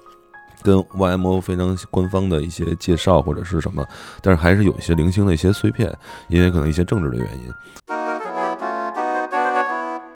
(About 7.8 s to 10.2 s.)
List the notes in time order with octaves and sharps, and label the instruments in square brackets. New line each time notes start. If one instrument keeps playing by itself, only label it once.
[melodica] A#3 D#4 F#4 A#4
A#4
A4
F#3 B3 E4 G#4
G#4
G4
A3 C#4 F4 F#4
B3 D#4 F#4 G4
C5
B3 D4 F#4 C#5
C5
C#5
B3 E4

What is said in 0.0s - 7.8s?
跟 YMO 非常官方的一些介绍或者是什么，但是还是有一些零星的一些碎片，因为可能一些政治的原因。